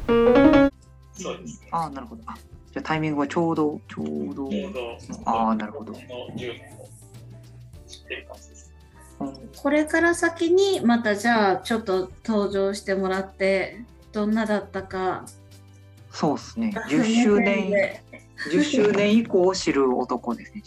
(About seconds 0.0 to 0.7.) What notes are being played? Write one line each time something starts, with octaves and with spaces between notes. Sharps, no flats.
A#3
B3
C#4
D#4
C#4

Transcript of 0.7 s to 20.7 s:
そうですね。ああ、なるほど。あじゃあタイミングはちょうど、ちょうど。ちょうど、あーなるほどこの10年を 知ってる感じです。うんこれから先にまたじゃあちょっと登場してもらってどんなだったかそうですね。10周年、10周年以降を知る男ですね。